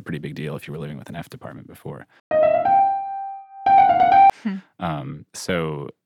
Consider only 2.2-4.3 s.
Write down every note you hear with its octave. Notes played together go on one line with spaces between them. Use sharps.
D#5
E5
F5
G5
G5
F#5
F5
F#5
G5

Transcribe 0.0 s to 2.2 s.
pretty big deal if you were living with an F department before.